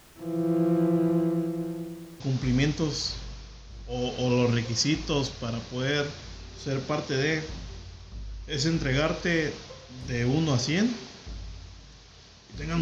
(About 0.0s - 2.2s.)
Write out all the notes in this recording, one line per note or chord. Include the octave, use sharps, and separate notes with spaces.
E3 F3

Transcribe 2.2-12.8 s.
cumplimientos o, o los requisitos para poder ser parte de es entregarte de 1 a 100. Y tengan